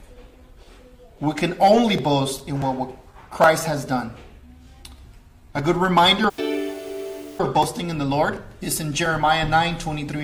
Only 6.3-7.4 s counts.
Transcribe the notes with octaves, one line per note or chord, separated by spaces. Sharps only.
D4 F#4 G4 A4 E5